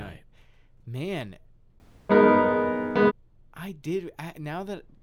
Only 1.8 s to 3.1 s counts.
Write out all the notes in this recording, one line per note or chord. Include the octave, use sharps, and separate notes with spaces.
G#3 B3 D#4 A#4
G#3 B3